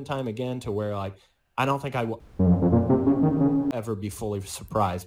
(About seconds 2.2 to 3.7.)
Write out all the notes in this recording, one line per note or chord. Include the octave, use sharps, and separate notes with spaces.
F#2
F2
F2
A#2
C3
C#3
D#3
C#3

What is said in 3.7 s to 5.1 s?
ever be fully surprised